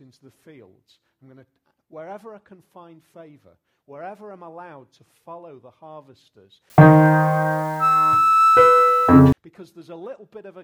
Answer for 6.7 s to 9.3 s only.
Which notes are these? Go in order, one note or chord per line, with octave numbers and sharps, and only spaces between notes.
D#3 D#4 C5
E6
B4
F2 C#3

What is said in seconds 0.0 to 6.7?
into the fields. I'm going to, wherever I can find favor, wherever I'm allowed to follow the harvesters,